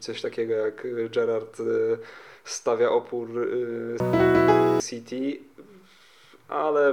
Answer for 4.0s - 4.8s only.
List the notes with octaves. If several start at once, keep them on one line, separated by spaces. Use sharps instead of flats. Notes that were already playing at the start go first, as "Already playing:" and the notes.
Already playing: B2 F#3 B3
E4
F#4
E4
G#4